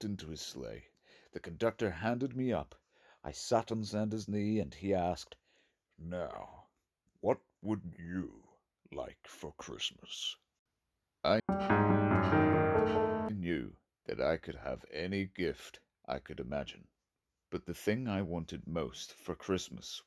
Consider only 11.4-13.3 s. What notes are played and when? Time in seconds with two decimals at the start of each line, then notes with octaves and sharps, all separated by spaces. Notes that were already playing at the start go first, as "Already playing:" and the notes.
11.49 G3
11.70 G#2
11.90 G3
12.11 F#2
12.32 D#3
12.53 D#3
12.74 A3
12.95 A3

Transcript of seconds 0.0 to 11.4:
into his sleigh. The conductor handed me up. I sat on Santa's knee and he asked, Now, what would you like for Christmas? I